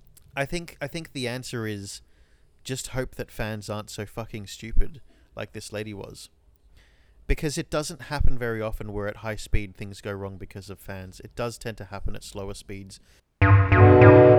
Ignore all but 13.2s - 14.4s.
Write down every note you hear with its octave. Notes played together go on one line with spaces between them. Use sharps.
G2
G2 B2 D3
A2